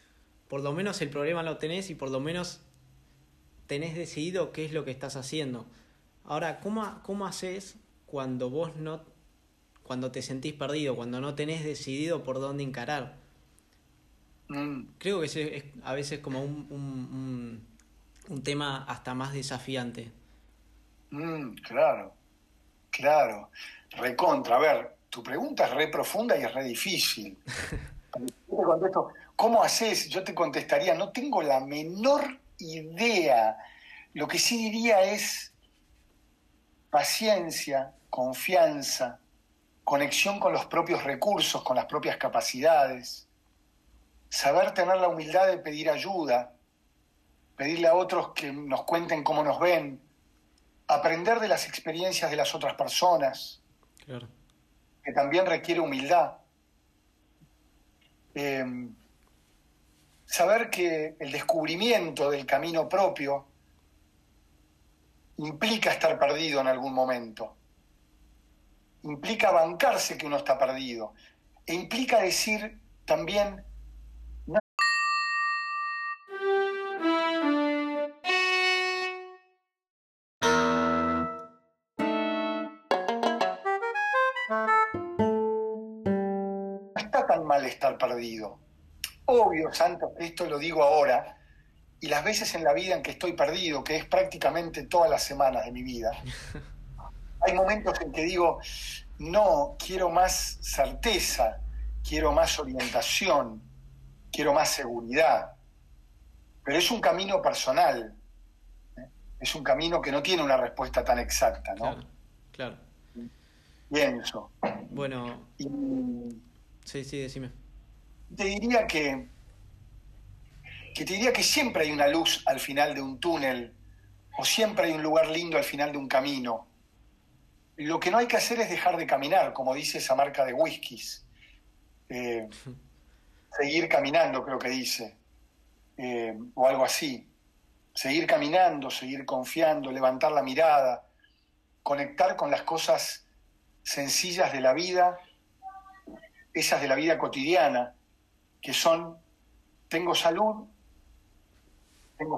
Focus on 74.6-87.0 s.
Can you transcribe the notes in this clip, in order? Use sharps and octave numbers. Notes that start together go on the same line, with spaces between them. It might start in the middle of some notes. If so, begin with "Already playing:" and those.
D6 A#6
G4
E4
D4
F#4 F#5
E2 A#4 E5
A3 D4 D#4 F#4 A4 E5
F#3 C#5
A#3
A#3 E4
F#3 C#5 E5
G4
A#4
G#5
C5
B5
A3
A4
F4
A3
G3